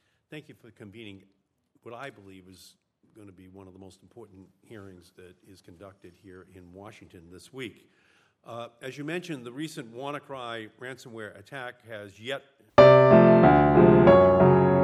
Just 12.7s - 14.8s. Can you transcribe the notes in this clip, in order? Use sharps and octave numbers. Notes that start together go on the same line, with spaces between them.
C3 D5
F3 A3
D2
C3 F3 G#3
F#2 C#5
C#3 F#3